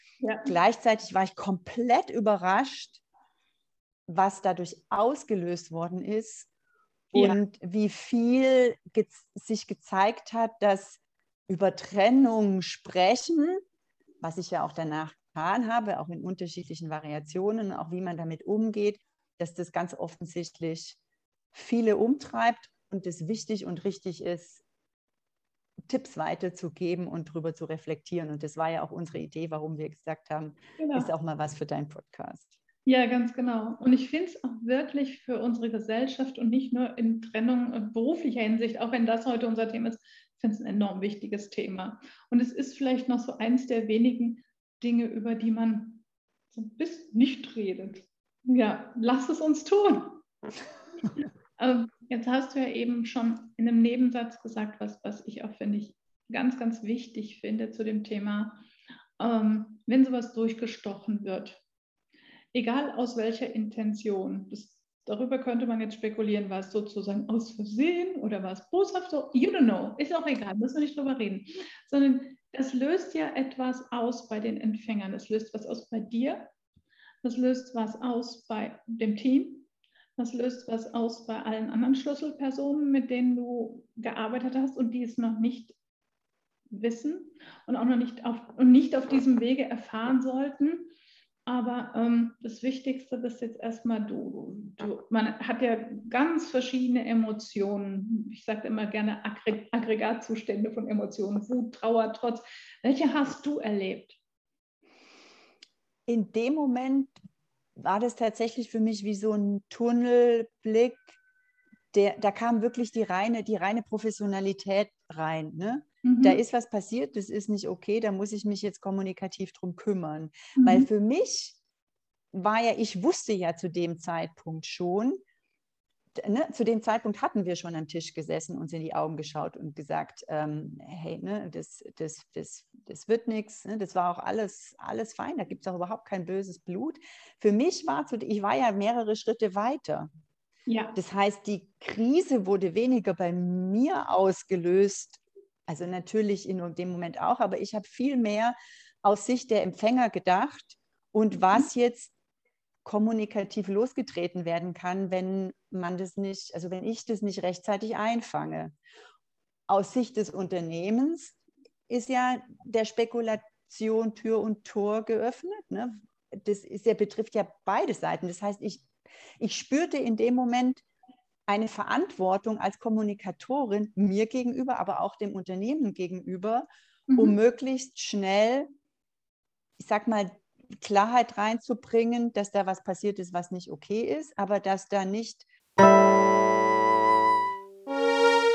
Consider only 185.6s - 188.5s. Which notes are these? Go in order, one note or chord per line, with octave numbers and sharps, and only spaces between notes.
A2 G3 E5 B5
C#4 A#4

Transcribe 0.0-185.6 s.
Ja. Gleichzeitig war ich komplett überrascht, was dadurch ausgelöst worden ist und ja. wie viel ge sich gezeigt hat, dass über Trennung sprechen, was ich ja auch danach getan habe, auch in unterschiedlichen Variationen, auch wie man damit umgeht, dass das ganz offensichtlich viele umtreibt und es wichtig und richtig ist, Tipps weiterzugeben und darüber zu reflektieren. Und das war ja auch unsere Idee, warum wir gesagt haben, genau. ist auch mal was für deinen Podcast. Ja, ganz genau. Und ich finde es auch wirklich für unsere Gesellschaft und nicht nur in Trennung beruflicher Hinsicht, auch wenn das heute unser Thema ist, finde es ein enorm wichtiges Thema. Und es ist vielleicht noch so eins der wenigen Dinge, über die man so ein bisschen nicht redet. Ja, lass es uns tun. jetzt hast du ja eben schon in einem Nebensatz gesagt, was, was ich auch finde ich ganz, ganz wichtig finde zu dem Thema, ähm, wenn sowas durchgestochen wird, egal aus welcher Intention, das Darüber könnte man jetzt spekulieren, war es sozusagen aus Versehen oder war es boshaft? So, you don't know, ist auch egal, müssen wir nicht drüber reden. Sondern es löst ja etwas aus bei den Empfängern. Es löst was aus bei dir, das löst was aus bei dem Team, das löst was aus bei allen anderen Schlüsselpersonen, mit denen du gearbeitet hast und die es noch nicht wissen und auch noch nicht auf, und nicht auf diesem Wege erfahren sollten. Aber ähm, das Wichtigste bist jetzt erstmal du. du. Man hat ja ganz verschiedene Emotionen. Ich sage immer gerne Aggre Aggregatzustände von Emotionen. Wut, Trauer, Trotz. Welche hast du erlebt? In dem Moment war das tatsächlich für mich wie so ein Tunnelblick. Der, da kam wirklich die reine, die reine Professionalität rein. Ne? Mhm. Da ist was passiert, das ist nicht okay, da muss ich mich jetzt kommunikativ drum kümmern. Mhm. Weil für mich war ja, ich wusste ja zu dem Zeitpunkt schon, Ne, zu dem Zeitpunkt hatten wir schon am Tisch gesessen, uns in die Augen geschaut und gesagt, ähm, hey, ne, das, das, das, das wird nichts, ne, das war auch alles, alles fein, da gibt es auch überhaupt kein böses Blut. Für mich war zu, ich war ja mehrere Schritte weiter. Ja. Das heißt, die Krise wurde weniger bei mir ausgelöst also natürlich in dem Moment auch, aber ich habe viel mehr aus Sicht der Empfänger gedacht und mhm. was jetzt kommunikativ losgetreten werden kann, wenn man das nicht, also wenn ich das nicht rechtzeitig einfange. Aus Sicht des Unternehmens ist ja der Spekulation Tür und Tor geöffnet. Ne? Das ist ja, betrifft ja beide Seiten. Das heißt, ich, ich spürte in dem Moment, eine Verantwortung als Kommunikatorin mir gegenüber, aber auch dem Unternehmen gegenüber, mhm. um möglichst schnell, ich sag mal, Klarheit reinzubringen, dass da was passiert ist, was nicht okay ist, aber dass da nicht